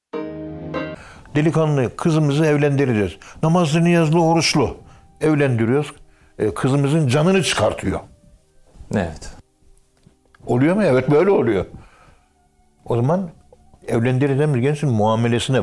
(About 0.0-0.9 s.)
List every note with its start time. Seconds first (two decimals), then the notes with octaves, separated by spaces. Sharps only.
0.13 D#2 D#3 G#3 D#4 A#4
0.43 F2 F3
0.74 D#3 G#3 D#4 G4 C5